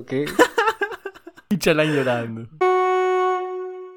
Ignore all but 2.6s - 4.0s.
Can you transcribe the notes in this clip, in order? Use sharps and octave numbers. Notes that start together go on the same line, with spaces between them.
F#4